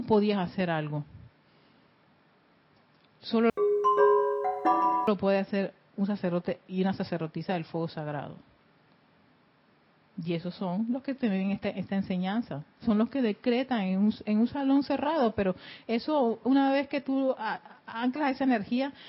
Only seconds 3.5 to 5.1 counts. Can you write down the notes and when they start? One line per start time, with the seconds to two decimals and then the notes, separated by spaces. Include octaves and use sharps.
3.57 G#4
3.84 C6
3.97 G#4 C#5 B5
4.44 F#5
4.65 E4 D5 F#5 B5 D6
4.82 B5